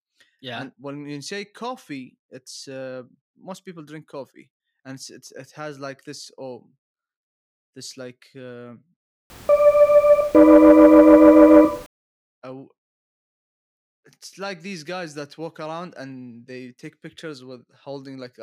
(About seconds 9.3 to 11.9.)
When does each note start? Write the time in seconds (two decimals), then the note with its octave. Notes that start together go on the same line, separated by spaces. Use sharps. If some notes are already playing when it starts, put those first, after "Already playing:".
9.49 D5
10.35 D#4 B4 D5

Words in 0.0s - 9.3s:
yeah. And when you say coffee, it's uh, most people drink coffee, and it's, it's it has like this oh, this like uh,